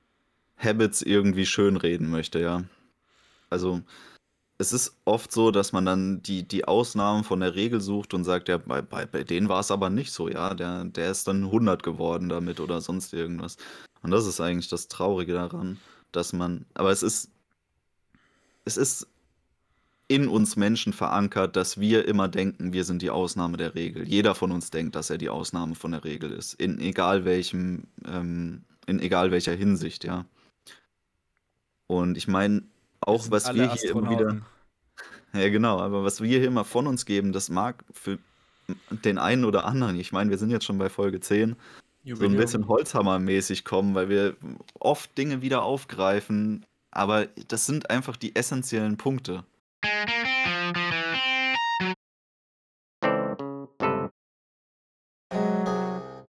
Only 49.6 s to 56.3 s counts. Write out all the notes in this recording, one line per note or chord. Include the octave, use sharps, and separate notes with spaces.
G#3
A#3
C4
F3
F3
E3
C4
A#5
F#3
C#2 E3 C4 A4 D5
C#3
G1 C#2 C3 A4 B4
C3 F#3 G#3
C2 C3 G#4